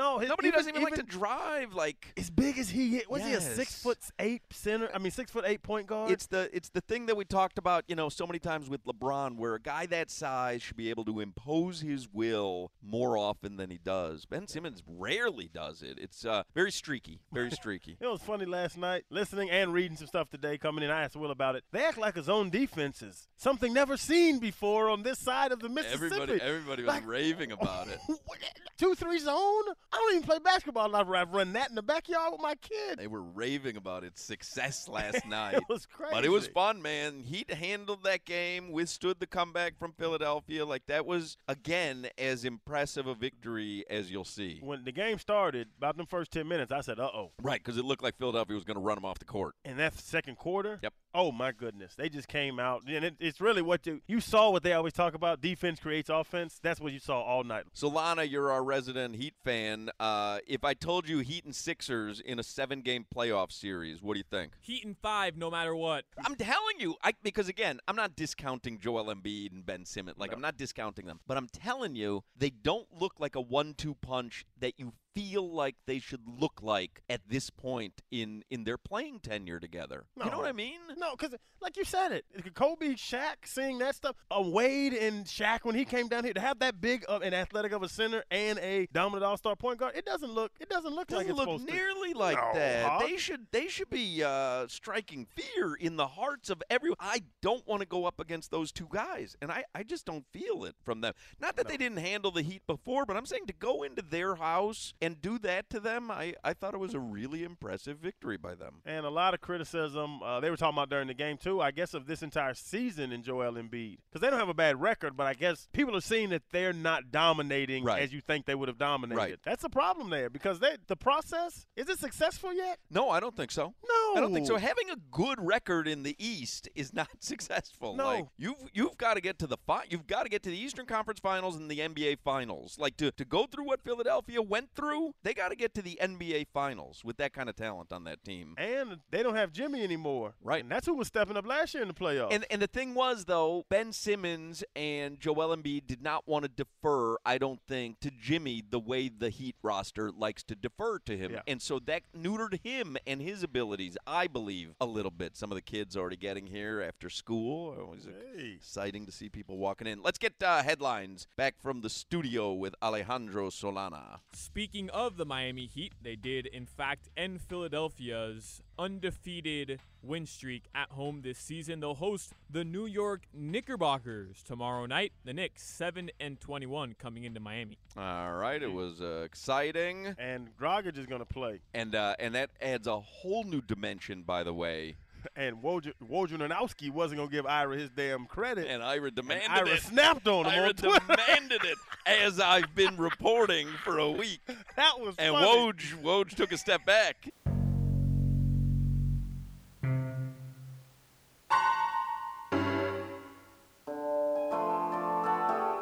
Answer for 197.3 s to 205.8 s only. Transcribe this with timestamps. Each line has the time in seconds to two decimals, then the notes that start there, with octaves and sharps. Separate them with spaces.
197.46 F#1
199.83 C3
201.50 A5 A#5 C6 C#6 F#6 A#6
202.52 G2 C#4 E4
203.87 D3
204.35 G#5
204.51 F3 A3 B4 C6
204.92 F3 D5
205.23 A4 B4 C#5 F#5
205.49 A3 G4 G#4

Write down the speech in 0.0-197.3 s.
no, his, nobody doesn't even, like to drive. Like as big as he is. Was he a six foot eight center? I mean, six foot eight point guard. it's the it's the thing that we talked about, you know, so many times with LeBron, where a guy that size should be able to impose his will more often than he does. Ben Simmons rarely does it. It's uh, very streaky, very streaky. It was funny last night, listening and reading some stuff today, coming in. I asked Will about it. They act like his own defenses, something never seen before on this side of the Mississippi. Everybody, everybody was Like, raving about it. two three zone. I don't even play basketball. I've I've run that in the backyard with my kid. They were raving about its success last night. it was crazy. But it was fun, man. He handled that game, withstood the comeback from Philadelphia. Like that was again as impressive a victory as you'll see. When the game started, about the first ten minutes, I said, "Uh oh." Right, because it looked like Philadelphia was going to run him off the court. In that second quarter, Yep. Oh my goodness, they just came out, and it, it's really what you you saw. What they always talk about: defense creates offense. That's what you saw all night. Solana, you're our resident Heat fan. Uh, if I told you Heat and Sixers in a seven-game playoff series, what do you think? Heat and five, no matter what. I'm telling you, I, because again, I'm not discounting Joel Embiid and Ben Simmons. Like I'm not discounting them, but I'm telling you, they don't look like a one-two punch that you feel like they should look like at this point in in their playing tenure together. You know what I mean? No, because like you said it, Kobe, Shaq, seeing that stuff. A Wade and Shaq when he came down here to have that big of an athletic of a center and a dominant All Star point guard. It doesn't look. It doesn't look like doesn't it's look nearly to. like No, that. Hawk. They should they should be uh, striking fear in the hearts of everyone. I don't want to go up against those two guys, and I, I just don't feel it from them. Not that they didn't handle the Heat before, but I'm saying to go into their house and do that to them, I, I thought it was a really impressive victory by them. And a lot of criticism. Uh, they were talking about during the game too. I guess of this entire season in Joel Embiid because they don't have a bad record, but I guess people are seeing that they're not dominating Right. as you think they would have dominated. Right. That's the problem there because they, the process is it successful yet? No, I don't think so. No, I don't think so. Having a good record in the East is not successful. No. Like you've you've got to get to the fi- you've got to get to the Eastern Conference Finals and the NBA Finals. Like to, to go through what Philadelphia went through, they got to get to the NBA Finals with that kind of talent on that team. And they don't have Jimmy anymore. Right. And that's who was stepping up last year in the playoffs. And and the thing was though, Ben Simmons and Joel Embiid did not want to defer, I don't think, to Jimmy the way the Heat roster likes to defer to him. Yeah. And so that neutered him and his abilities, I believe, a little bit. Some of the kids already getting here after school. Always exciting to see people walking in. Let's get uh, headlines back from the studio with Alejandro Solana. Speaking of the Miami Heat, they did in fact end Philadelphia's undefeated win streak at home this season. They'll host the New York Knickerbockers tomorrow night. The Knicks 7 and 21 coming into Miami. All right, it was uh, exciting. And Dragic is going to play. And uh, and that adds a whole new dimension, by the way. And Woj- Wojnarowski wasn't going to give Ira his damn credit. And Ira demanded it. Ira it. snapped on him Ira on demanded it, as I've been reporting for a week. That was And funny. Woj, Woj took a step back.